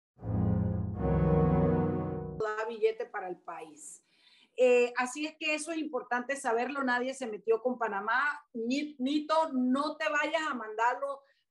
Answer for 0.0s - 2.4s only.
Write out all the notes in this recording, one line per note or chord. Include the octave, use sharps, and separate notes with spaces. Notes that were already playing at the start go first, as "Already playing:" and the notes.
A1 F2 G#2
C2 F#2 D#3 F3 F#3 B3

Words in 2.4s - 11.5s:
da billete para el país. Eh, así es que eso es importante saberlo, nadie se metió con Panamá. Nito, no te vayas a mandarlo